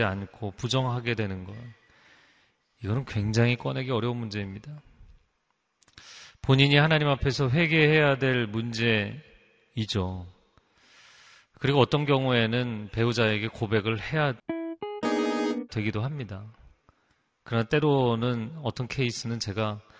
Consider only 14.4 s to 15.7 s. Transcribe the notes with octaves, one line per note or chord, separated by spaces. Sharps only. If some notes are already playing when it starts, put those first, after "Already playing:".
E4
G#4
A#3 B3 D4 D#4 G#4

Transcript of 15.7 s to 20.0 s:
되기도 합니다. 그러나 때로는 어떤 케이스는 제가